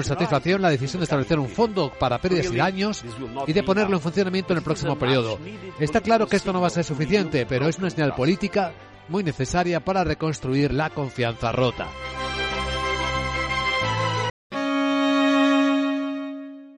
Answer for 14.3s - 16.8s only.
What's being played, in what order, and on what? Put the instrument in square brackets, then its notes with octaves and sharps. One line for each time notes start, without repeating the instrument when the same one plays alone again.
[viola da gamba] C#4 D#5